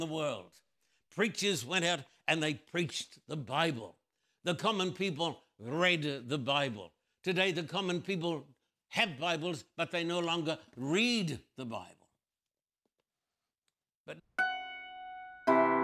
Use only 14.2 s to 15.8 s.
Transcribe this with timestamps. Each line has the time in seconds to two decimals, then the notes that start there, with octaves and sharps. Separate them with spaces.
14.39 F#5
15.47 C3 E3